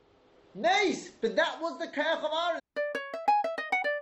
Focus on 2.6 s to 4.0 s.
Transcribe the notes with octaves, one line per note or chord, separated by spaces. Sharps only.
D5
C#5
E5
G#5
E5
D#5
F#5
D5